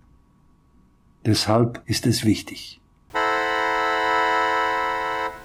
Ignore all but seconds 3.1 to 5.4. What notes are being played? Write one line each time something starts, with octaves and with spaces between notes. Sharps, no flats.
E4 A4 C5 F#5 A#5 B5